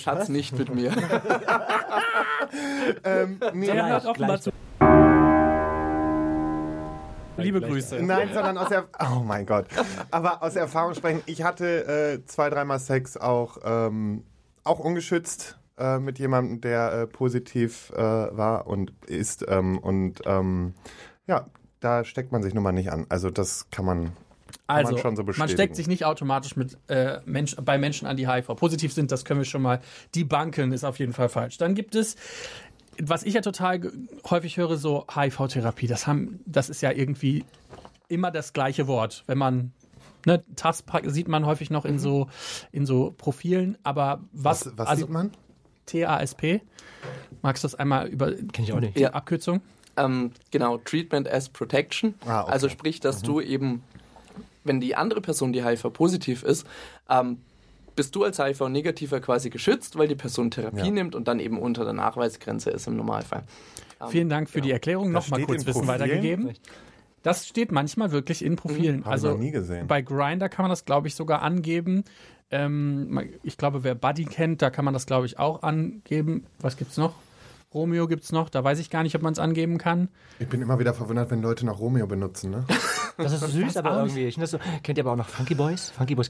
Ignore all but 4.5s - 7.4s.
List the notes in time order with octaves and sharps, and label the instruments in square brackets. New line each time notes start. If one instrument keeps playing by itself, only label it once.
[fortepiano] D#2 F#4 D6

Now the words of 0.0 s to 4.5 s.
Schatz, was? nicht mit mir. Ähm, nee, Der Gleich, hört offenbar gleich, zu